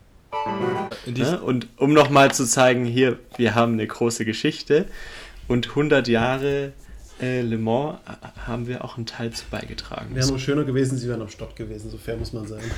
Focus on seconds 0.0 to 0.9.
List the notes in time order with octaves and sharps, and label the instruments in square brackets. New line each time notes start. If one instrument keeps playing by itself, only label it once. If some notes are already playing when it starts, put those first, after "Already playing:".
[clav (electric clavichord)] A4 D5 [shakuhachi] A5 [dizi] B5
[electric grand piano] A2 G3 [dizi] B5
[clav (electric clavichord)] B2 D#3 F3 [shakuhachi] F#4
[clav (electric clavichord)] G#3 [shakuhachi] G5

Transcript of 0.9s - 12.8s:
Ja, und um nochmal zu zeigen, hier, wir haben eine große Geschichte und 100 Jahre äh, Le Mans haben wir auch einen Teil zu beigetragen. Wäre noch schöner gewesen, sie wären am Stopp gewesen, so fair muss man sein.